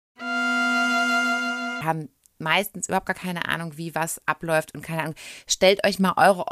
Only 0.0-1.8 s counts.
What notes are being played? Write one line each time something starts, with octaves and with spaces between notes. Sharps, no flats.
B3 F5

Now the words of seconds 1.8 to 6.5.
haben meistens überhaupt gar keine Ahnung, wie was abläuft und keine Ahnung. Stellt euch mal eure